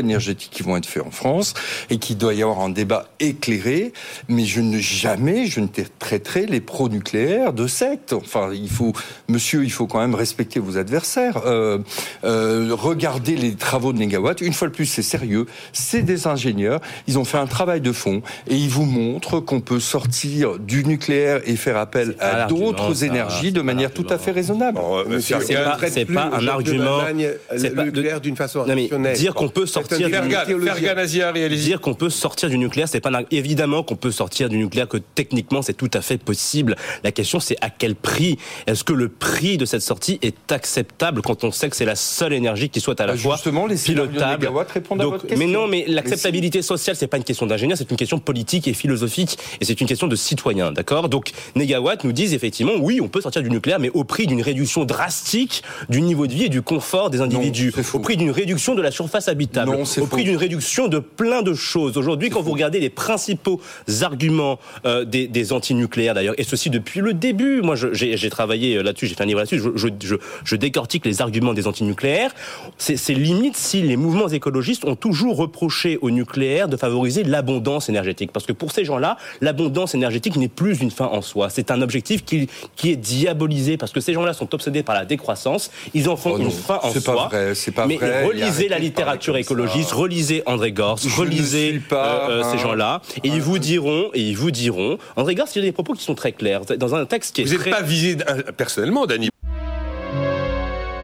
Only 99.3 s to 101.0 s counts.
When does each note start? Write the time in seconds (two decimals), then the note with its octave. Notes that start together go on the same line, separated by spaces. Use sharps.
99.42 B1 D#4 E4
99.80 F#2 C5 C#5
100.12 C#3
100.47 A1 F#4 C#7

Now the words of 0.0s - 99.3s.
énergétiques qui vont être faits en France et qu'il doit y avoir un débat éclairé. Mais je ne jamais je ne traiterai les pro-nucléaires de secte. Enfin, il faut, monsieur, il faut quand même respecter vos adversaires. Euh, euh, regardez les travaux de Negawatt. Une fois de plus, c'est sérieux. C'est des ingénieurs. Ils ont fait un travail de fond et ils vous montrent qu'on peut sortir du nucléaire et faire appel à d'autres énergies de manière tout à fait raisonnable. C'est pas, un argument. C'est pas nucléaire d'une façon rationnelle. Dire qu'on peut sortir du nucléaire, dire qu'on peut sortir du nucléaire, c'est pas évidemment qu'on peut sortir du nucléaire, que techniquement c'est tout à fait possible. La question c'est à quel prix? Est-ce que le prix de cette sortie est acceptable quand on sait que c'est la seule énergie qui soit à la bah, fois justement, les pilotable? répondent à votre question. Mais non, mais l'acceptabilité sociale c'est pas une question d'ingénieur, c'est une question politique et philosophique et c'est une question de citoyen, d'accord? Donc Négawatt nous disent effectivement oui, on peut sortir du nucléaire, mais au prix d'une réduction drastique du niveau de vie et du confort des individus, au prix d'une réduction de la surface habitable, au prix d'une réduction de plein de choses. Aujourd'hui, quand vous regardez les principaux arguments euh, des, des antinucléaires d'ailleurs, et ceci depuis le début, moi j'ai travaillé là-dessus, j'ai fait un livre là-dessus, je, je, je, je, décortique les arguments des antinucléaires. C'est limite si les mouvements écologistes ont toujours reproché au nucléaire de favoriser l'abondance énergétique. Parce que pour ces gens-là, l'abondance énergétique n'est plus une fin en soi. C'est un objectif qui, qui est diabolisé parce que ces gens-là sont obsédés par la décroissance. Ils en font oh une fin en soi. Pas vrai, c'est pas mais relisez la littérature écologiste, relisez André Gors, relisez euh, euh, ces gens-là, et ils vous diront, et ils vous diront, André Gors, il y a des propos qui sont très clairs dans un texte qui est. Vous n'êtes pas visé personnellement, Dany.